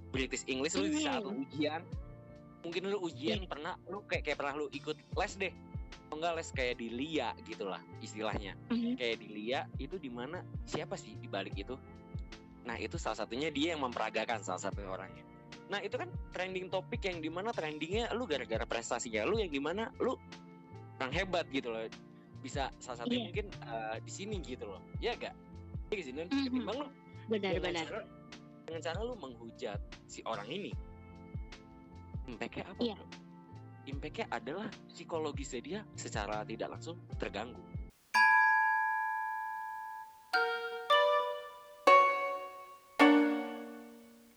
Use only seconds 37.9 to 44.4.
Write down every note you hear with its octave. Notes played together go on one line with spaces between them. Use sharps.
A5 B5 G#6 D7
A#4 F#5 F6 G6
B4 D5 D6 F#7
F#4 C#5
A#3 D4 C#5 F#5